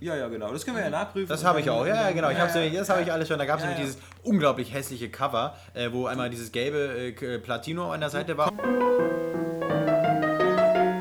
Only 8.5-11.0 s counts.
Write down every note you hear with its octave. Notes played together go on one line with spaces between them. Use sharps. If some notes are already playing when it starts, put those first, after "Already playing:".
Already playing: G#3
C#5
B3 C5
B4
E3 C5
E3
C#5
D#3 D5
E5
D#3 F5
D#5
F#3 D#5
E5
F#3 F5